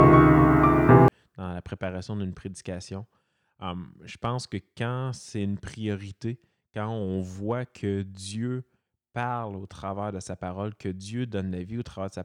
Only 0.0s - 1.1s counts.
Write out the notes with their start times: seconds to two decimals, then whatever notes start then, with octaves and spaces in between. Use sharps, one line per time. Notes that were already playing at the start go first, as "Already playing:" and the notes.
Already playing: C#2 C3 D#3 C#6
0.13 C#6
0.38 C#6
0.63 D6
0.89 C3 E3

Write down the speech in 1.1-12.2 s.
la préparation d'une prédication. Hum, je pense que quand c'est une priorité, quand on voit que Dieu parle au travers de sa parole, que Dieu donne la vie au travers de sa